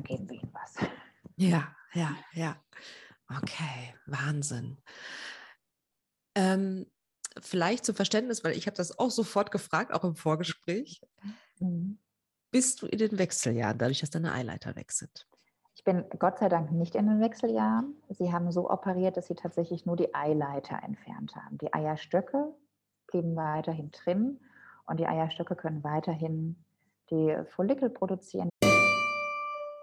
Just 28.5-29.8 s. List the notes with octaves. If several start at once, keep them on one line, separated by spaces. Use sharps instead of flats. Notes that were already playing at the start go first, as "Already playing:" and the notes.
D5